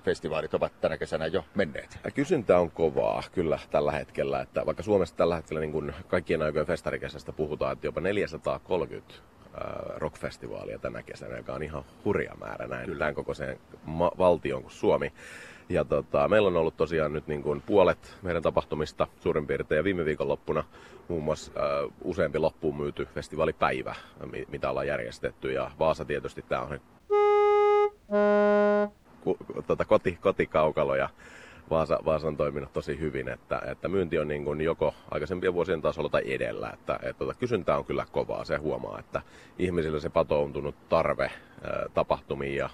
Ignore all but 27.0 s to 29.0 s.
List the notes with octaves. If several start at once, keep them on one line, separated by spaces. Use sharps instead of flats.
G#4
G#3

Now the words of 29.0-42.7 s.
ku, tota, koti, kotikaukalo ja Vaasa, Vaasa on toiminut tosi hyvin, että, että myynti on niin kuin joko aikaisempien vuosien tasolla tai edellä. Että, että tota, kysyntä on kyllä kovaa, se huomaa, että ihmisillä se patoutunut tarve tapahtumiin ja